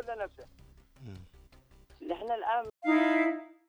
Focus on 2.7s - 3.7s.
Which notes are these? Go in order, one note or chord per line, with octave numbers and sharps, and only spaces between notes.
D#4 E4 F5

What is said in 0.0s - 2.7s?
لنفسه مم. نحن الآن